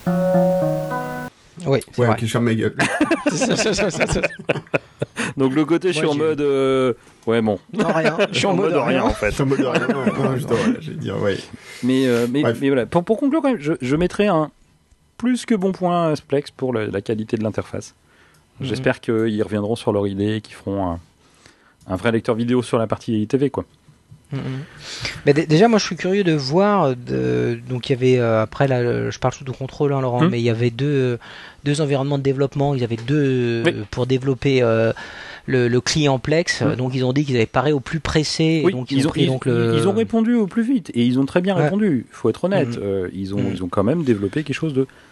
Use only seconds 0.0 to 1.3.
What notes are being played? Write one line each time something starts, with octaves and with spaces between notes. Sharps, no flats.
F3 F#3
F3
D#3
B3